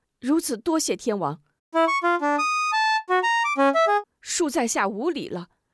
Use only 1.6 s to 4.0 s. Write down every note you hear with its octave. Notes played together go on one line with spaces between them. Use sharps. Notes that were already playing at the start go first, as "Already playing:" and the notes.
E4
C#6
F4
D4
D#6
A5
F#4
A#5
D6
C#4
E5
G#4